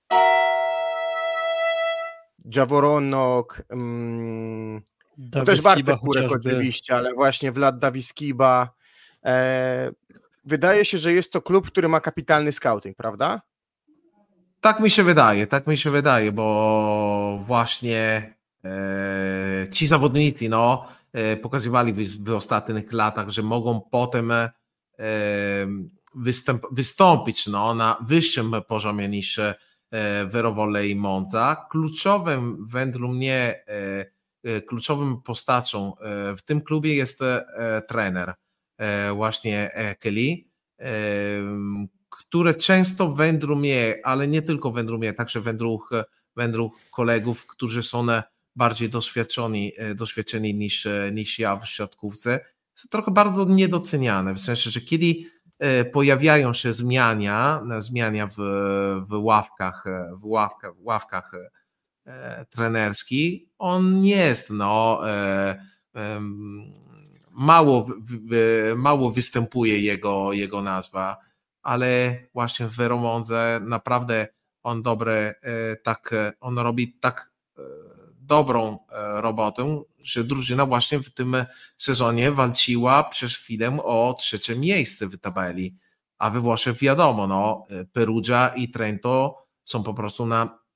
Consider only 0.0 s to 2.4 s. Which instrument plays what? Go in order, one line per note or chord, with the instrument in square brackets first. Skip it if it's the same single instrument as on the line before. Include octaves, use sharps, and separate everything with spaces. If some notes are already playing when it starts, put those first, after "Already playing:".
[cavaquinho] F#4 A#4 [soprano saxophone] E5